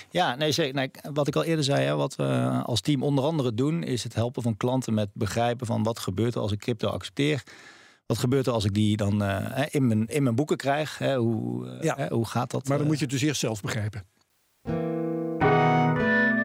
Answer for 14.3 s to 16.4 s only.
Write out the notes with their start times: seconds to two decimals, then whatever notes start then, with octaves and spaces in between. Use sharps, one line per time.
14.65 E3 A#3 C4
15.41 B2 D#3 E3 C#4 D#4 G#4 F#5
15.96 B2 A3 B4 D5